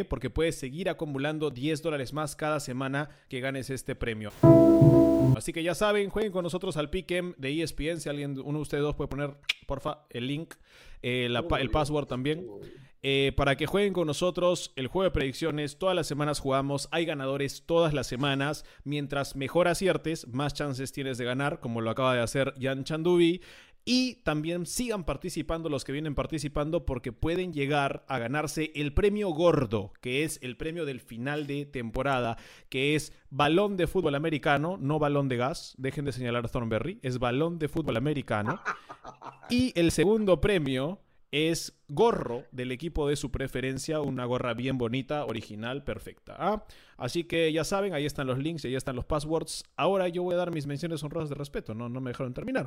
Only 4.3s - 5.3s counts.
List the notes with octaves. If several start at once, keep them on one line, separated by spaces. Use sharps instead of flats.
C#2 E4
E4
C#2
E4
C3